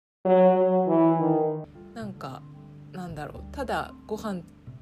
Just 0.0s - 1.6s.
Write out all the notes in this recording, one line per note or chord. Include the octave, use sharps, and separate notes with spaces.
F#3
F#3
E3
D#3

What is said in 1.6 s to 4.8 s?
なんかなんだろうただご飯